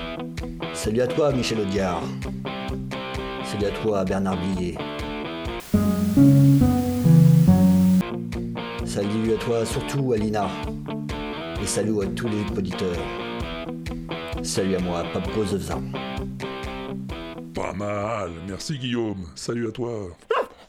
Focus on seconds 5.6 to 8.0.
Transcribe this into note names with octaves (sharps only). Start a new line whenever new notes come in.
F#2 G#3
C#3 C#4
F#2 B3
C#3 E3
F#2 F#3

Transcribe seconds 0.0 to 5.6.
Salut à toi Michel Audiard. Salut à toi Bernard Blier.